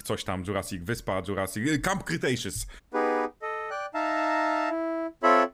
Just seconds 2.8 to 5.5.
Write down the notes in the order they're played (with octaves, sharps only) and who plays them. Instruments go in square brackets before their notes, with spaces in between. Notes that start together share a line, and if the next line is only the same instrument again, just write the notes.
[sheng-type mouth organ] B3 D#4 G4 G#4 B4
A4 D#5
D5 G5 F#6
D#4 E5 F5 A5 A#5
E4
C4 F4 A4 C#5 E5 B5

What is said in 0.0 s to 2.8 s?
coś tam, Jurassic Wyspa, Jurassic... e, Camp Cretaceous.